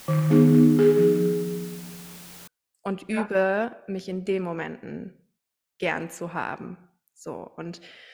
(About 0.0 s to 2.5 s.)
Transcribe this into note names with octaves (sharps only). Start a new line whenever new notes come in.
D#3
G#3 B3 D#4 G#4
B3
D#4 G#4
F3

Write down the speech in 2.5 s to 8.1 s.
und übe, ja. mich in den Momenten gern zu haben. So, und